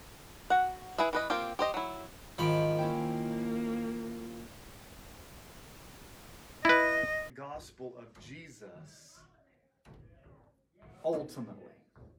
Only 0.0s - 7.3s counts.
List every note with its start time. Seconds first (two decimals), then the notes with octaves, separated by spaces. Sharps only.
0.50 F#4 F#5
0.98 E4 G#4 B4 E5
1.13 E3 B4 D#5
1.30 A#3 C4 F4 G4
1.59 G4 C5 D#5
1.74 F#3 E4
2.38 G#1 D#3 F3 B5 D7
2.79 A#3 C#4 E4 G5
6.65 E4 B4 D#5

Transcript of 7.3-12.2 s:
gospel of Jesus. Ultimately.